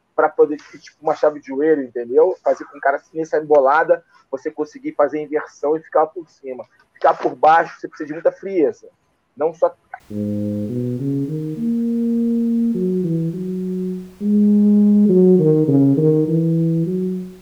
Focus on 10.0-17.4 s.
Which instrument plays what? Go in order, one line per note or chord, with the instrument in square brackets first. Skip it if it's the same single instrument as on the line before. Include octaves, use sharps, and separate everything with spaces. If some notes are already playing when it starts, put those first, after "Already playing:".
[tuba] G#2
B2
C#3
D#3
A#3
F#3
E3
F#3
G#3
F#3
D#3
C#3
D#3
E3
F#3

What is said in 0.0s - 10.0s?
para poder, tipo, uma chave de joelho, entendeu? Fazer com o cara, nessa embolada, você conseguir fazer inversão e ficar por cima. Ficar por baixo, você precisa de muita frieza. Não só